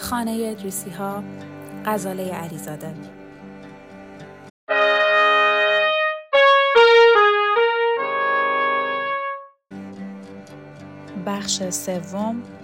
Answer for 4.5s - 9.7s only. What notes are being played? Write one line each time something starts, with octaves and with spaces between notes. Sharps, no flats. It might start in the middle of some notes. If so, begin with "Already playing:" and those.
C#3 G#3 C#4 D#5
C#5
A#4
G#4
A#4
C3 D#3 G#3 C4 D#4 C#5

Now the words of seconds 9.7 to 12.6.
بخش سوم